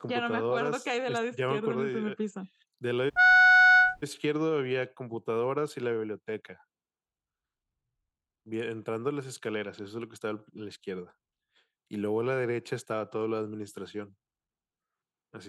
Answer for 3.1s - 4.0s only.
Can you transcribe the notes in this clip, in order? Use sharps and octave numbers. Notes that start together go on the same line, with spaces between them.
F#5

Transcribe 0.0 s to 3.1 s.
ya no me acuerdo qué hay computadoras. del lado izquierdo en el primer piso. Del lado